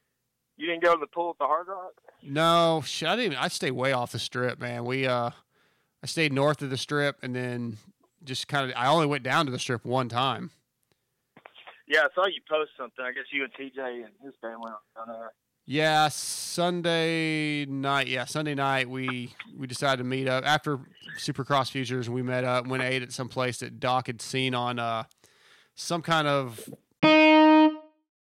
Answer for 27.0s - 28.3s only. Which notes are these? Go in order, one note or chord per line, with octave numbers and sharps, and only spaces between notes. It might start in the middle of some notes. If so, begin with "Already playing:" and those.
D#4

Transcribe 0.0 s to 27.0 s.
you didn't go to the pool at the Hard Rock. No, I didn't. I stay way off the strip, man. We, uh, I stayed north of the strip, and then just kind of. I only went down to the strip one time. Yeah, I saw you post something. I guess you and TJ and his family went down there. Yeah, Sunday night. Yeah, Sunday night we we decided to meet up after Supercross Futures. We met up, went ate at some place that Doc had seen on uh, some kind of